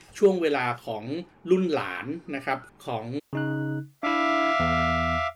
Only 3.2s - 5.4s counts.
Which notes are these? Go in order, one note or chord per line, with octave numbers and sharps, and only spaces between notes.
C#3 D#4 F#6
D4 E4 E5 F5 D6
E2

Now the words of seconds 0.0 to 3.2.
ช่วงเวลาของรุ่นหลานนะครับของ